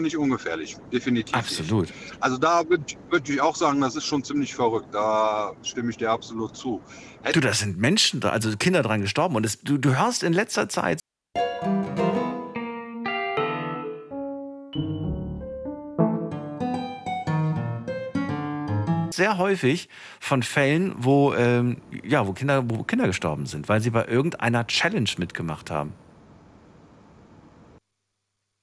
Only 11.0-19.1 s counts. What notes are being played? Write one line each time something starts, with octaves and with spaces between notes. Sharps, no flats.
B4 C#5 D5 F5
E3 G3
E2 C#3
E3 F3 G3 F4 A#4 C5
G#3 B3 E4
A#3
G4 F5
D3 E3 B3 A4
C#4
G1 D#3 F#7
D1 F#3
C5
D4
E3 A3
D3
B3
G5
F#5
D#3
A#2
C5
C#4
D3
G#2
E3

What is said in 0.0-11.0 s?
nicht ungefährlich, definitiv. Absolut. Nicht. Also da würde würd ich auch sagen, das ist schon ziemlich verrückt. Da stimme ich dir absolut zu. Du, da sind Menschen, da, also Kinder dran gestorben. Und es, du, du hörst in letzter Zeit